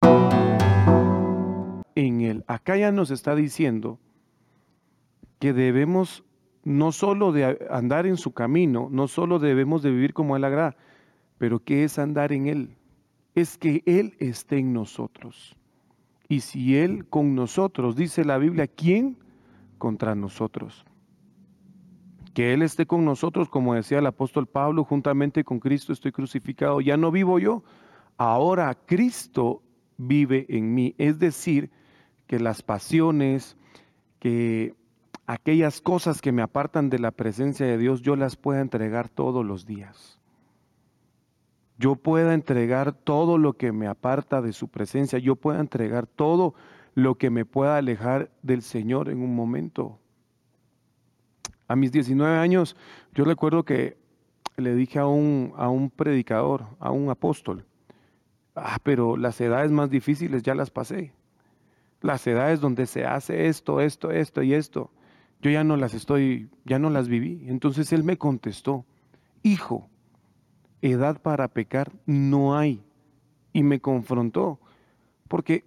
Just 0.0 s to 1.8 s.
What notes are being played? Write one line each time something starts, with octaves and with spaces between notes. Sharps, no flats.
B2 F#3 B3 E4
A2
G2
F#3 B3 E4